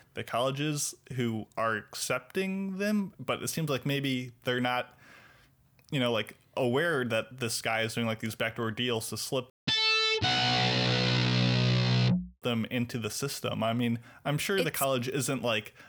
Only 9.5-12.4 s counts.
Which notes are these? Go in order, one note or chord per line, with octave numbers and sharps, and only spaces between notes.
A4
B1 F#5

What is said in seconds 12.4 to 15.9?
them into the system. I mean, I'm sure the college isn't like,